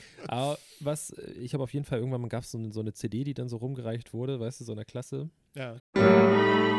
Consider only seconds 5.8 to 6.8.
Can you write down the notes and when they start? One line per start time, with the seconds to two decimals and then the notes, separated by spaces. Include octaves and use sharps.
5.96 A2 F#3 G3 A#3 F#4
6.31 A3 D#4 B5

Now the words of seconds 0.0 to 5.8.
Aber was, ich habe auf jeden Fall irgendwann mal gab es so, so, eine CD, die dann so rumgereicht wurde, weißt du, so einer Klasse, ja.